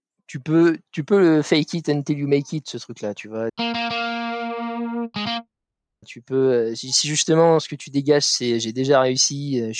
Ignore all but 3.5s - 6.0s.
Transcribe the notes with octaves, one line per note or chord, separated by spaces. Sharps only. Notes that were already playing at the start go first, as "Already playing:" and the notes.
A#3
A#3
A#3
G#3
A#3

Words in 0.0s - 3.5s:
tu peux tu peux le fake it until you make it ce truc là tu vois.